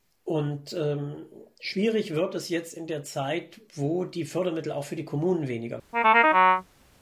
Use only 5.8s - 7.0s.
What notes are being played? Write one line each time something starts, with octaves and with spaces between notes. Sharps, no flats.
A#3
A3
A#3
D#4
F#3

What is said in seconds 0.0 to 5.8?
und ähm, schwierig wird es jetzt in der Zeit, wo die Fördermittel auch für die Kommunen weniger